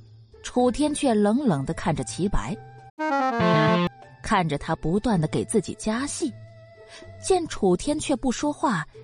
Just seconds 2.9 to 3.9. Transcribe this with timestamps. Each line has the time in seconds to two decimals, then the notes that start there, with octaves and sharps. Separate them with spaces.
2.99 D#4
3.10 C#4
3.20 C4
3.30 A#3
3.39 F3 A3
3.54 D#3
3.68 F3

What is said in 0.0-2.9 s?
楚天却冷冷的看着齐白，